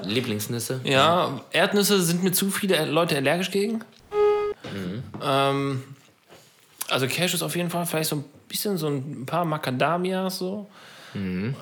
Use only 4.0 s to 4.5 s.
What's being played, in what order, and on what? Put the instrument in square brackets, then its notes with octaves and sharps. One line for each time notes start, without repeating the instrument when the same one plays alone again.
[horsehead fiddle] G#4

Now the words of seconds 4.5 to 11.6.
Mhm. Ähm, also Cashews auf jeden Fall, vielleicht so ein bisschen so ein paar Macadamias so. Mhm.